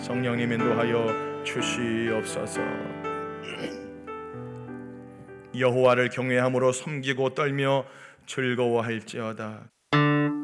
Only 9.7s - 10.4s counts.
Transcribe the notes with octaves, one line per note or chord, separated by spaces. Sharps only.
D3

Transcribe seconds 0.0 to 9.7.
성령님 인도하여 주시옵소서. 여호와를 경외함으로 섬기고 떨며 즐거워할지어다